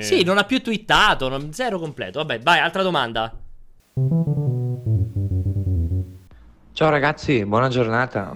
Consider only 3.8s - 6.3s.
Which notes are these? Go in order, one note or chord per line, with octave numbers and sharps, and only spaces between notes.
C3
E3
D3
D3
B2
A2
F#2
G2
F#2
G2
G2
F#2
E2
F#2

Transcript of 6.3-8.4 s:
Ciao ragazzi, buona giornata.